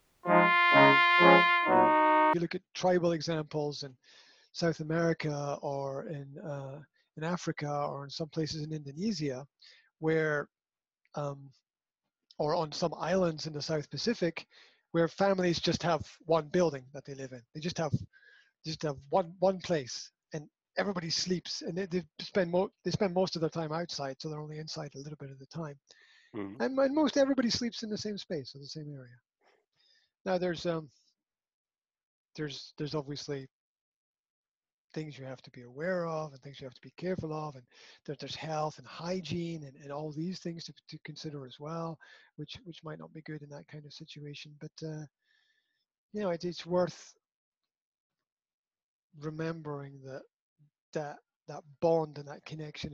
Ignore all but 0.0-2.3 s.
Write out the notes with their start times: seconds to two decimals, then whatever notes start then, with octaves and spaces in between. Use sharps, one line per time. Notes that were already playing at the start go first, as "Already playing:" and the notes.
0.24 F3 G#3 D#4 F4
0.72 C#3 G#3 D#4
1.19 F3 G#3 C#4
1.66 A#2 F#3 B3 D#4 F#4